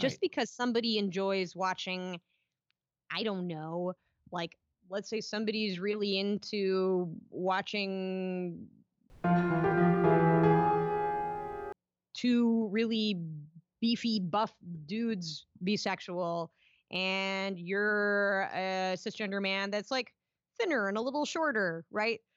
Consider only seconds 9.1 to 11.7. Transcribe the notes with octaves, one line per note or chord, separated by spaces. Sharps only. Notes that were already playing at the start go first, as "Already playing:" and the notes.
F3 F4
E3
G4
F3
E3 G#4
G#4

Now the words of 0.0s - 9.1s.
Just because somebody enjoys watching, I don't know, like, let's say somebody's really into watching